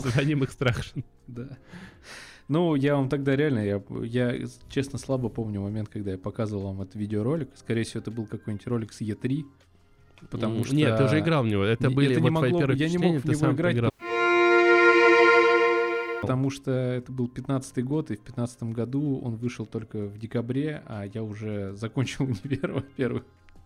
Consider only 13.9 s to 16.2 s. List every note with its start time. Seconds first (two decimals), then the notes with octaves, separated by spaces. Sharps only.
14.04 F4 A#4